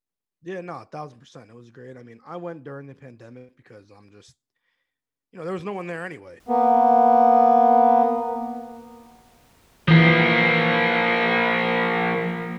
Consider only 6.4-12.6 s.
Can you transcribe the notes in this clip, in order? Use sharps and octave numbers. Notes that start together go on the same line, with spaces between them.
A#3 B3
E3 F3 A#3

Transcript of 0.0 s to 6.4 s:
Yeah, no, a thousand percent. It was great. I mean, I went during the pandemic because I'm just, you know, there was no one there anyway.